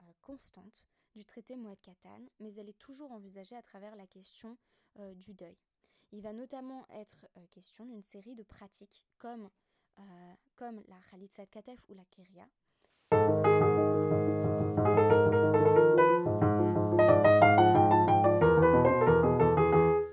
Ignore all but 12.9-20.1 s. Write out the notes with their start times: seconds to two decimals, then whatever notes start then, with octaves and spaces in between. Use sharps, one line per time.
13.12 G#2 A4
13.28 D#3
13.44 D#3 G#4
13.60 G#2 G#4
13.77 D#3
13.93 D#3
14.11 G#2
14.27 D#3
14.44 G#2
14.60 G#2
14.77 G#2
14.85 G#4
14.94 G#2 A4
15.10 G#2 A#4
15.26 G#2
15.32 A#4
15.43 D#3
15.54 A4
15.60 D#3
15.65 A4
15.76 F3 A#4
15.93 F3 B4
16.09 F3
16.26 G#2
16.42 G#2
16.58 F3
16.75 G#2
16.92 F3
16.99 D#5
17.08 G#2 D5
17.24 G#2 D#5
17.41 G#2 F5
17.58 F3 F#5
17.74 G#2 G5
17.91 F3 A5
18.07 G#2 G5
18.24 F3 D5
18.41 E2 A#4
18.57 E2
18.62 B4
18.73 B2
18.85 C5
18.90 B2
19.01 A4
19.06 E2 A#4
19.23 B2 G#4
19.40 E2 A4
19.57 E2 G#4
19.72 E2 G#4